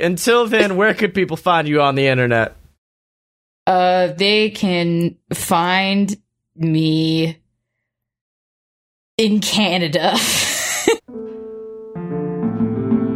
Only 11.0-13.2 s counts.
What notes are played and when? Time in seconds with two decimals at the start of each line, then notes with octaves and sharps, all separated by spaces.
11.08 B3
11.14 A3
11.95 F3
12.11 D3
12.43 A2
12.60 A2
12.76 C3
12.91 A2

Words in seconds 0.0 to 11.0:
Until then, where could people find you on the internet? Uh, they can find me in Canada